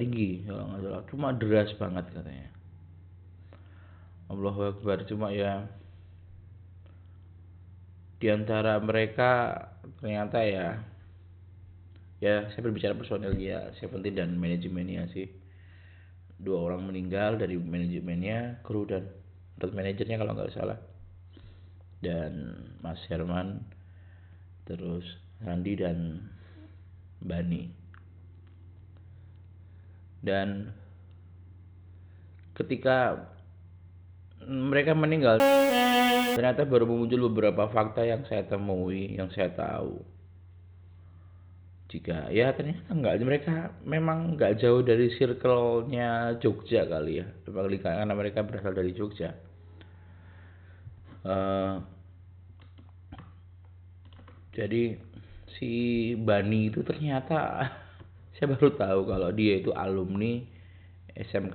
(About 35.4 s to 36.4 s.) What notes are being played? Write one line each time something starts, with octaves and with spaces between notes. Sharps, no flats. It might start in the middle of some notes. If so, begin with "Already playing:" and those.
Already playing: C#4
B3